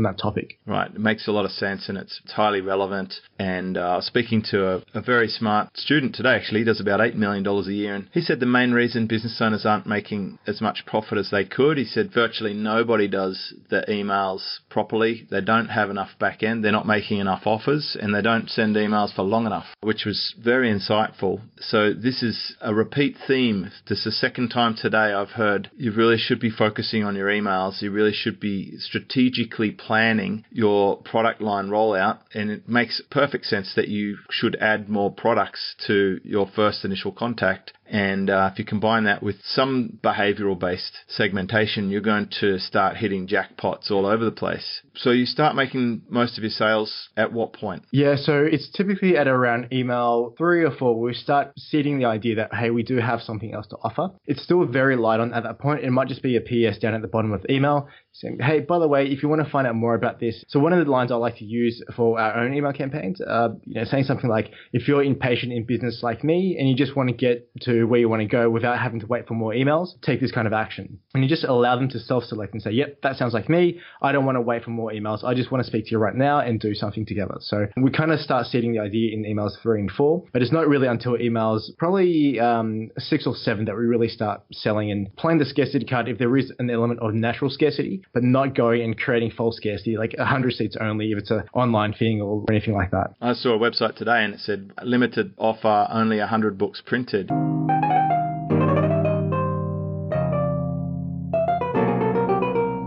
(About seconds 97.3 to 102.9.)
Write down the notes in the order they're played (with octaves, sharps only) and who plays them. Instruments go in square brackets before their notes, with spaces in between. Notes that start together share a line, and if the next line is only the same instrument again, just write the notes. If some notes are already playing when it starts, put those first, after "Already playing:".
Already playing: [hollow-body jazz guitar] C2 C3 D#3 F5
G5
G#5
F#5
G5
F5
G2 D#3 G3 A#3
C5
C#5
D5
D#5
E5
D#5
C5
F2 C#3 D#5
D5
E5
F5
B4
C2 B2 F#3 A#3 A4
G#4
A4
A#4
G4
B4
A#4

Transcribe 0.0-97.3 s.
that topic. Right. It makes a lot of sense and it's highly relevant. And uh, speaking to a, a very smart student today, actually, he does about $8 million a year. And he said the main reason business owners aren't making as much profit as they could. He said virtually nobody does the emails properly. They don't have enough back end. They're not making enough offers and they don't send emails for long enough, which was very insightful. So this is a repeat theme. This is the second time today I've heard you really should be focusing on your emails. You really should be strategically planning your product line rollout and it makes perfect sense that you should add more products to your first initial contact and uh, if you combine that with some behavioral based segmentation, you're going to start hitting jackpots all over the place. So you start making most of your sales at what point? Yeah, so it's typically at around email three or four we start seeding the idea that, hey, we do have something else to offer. It's still very light on at that point. It might just be a PS down at the bottom of the email saying, hey, by the way, if you want to find out more about this, so one of the lines I like to use for our own email campaigns, uh, you know, saying something like, if you're impatient in business like me and you just want to get to where you want to go without having to wait for more emails, take this kind of action. And you just allow them to self-select and say, yep, that sounds like me. I don't want to wait for more emails. I just want to speak to you right now and do something together. So we kind of start seeding the idea in emails three and four, but it's not really until emails probably um, six or seven that we really start selling and playing the scarcity card if there is an element of natural scarcity but not going and creating false scarcity, like 100 seats only if it's an online thing or anything like that. I saw a website today and it said limited offer, only 100 books printed.